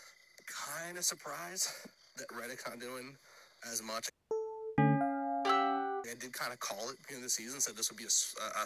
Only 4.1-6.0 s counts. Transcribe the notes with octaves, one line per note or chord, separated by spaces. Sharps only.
A4
D3 A3 C#4
F5
G4 F#5 E6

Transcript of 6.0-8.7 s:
I did kind of call it of the season, said this would be a, a